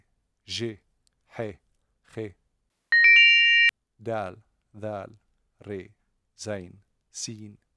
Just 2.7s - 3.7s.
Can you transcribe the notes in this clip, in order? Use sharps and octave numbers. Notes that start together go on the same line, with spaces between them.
A#6
D7
F7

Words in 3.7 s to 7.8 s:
Dal, Dal, Re, Zain, Sin,